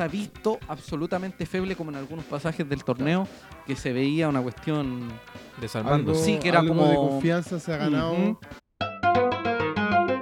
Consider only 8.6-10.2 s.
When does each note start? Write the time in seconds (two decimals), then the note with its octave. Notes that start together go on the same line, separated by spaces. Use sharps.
8.81 E5
9.03 F4
9.15 B3
9.32 E4
9.45 A#3
9.60 D#3
9.76 G#3
9.92 F4
10.08 C4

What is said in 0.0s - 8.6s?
ha visto absolutamente feble como en algunos pasajes del torneo, que se veía una cuestión... Desarmando. Algo, Sí, que era algo como- de confianza se ha ganado.